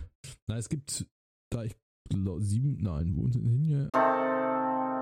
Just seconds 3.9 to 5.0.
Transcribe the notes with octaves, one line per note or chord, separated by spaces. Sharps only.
C3 D#3 C4 A4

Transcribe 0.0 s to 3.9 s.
Na, es gibt da ich sieben, nein, wo sind hin hier?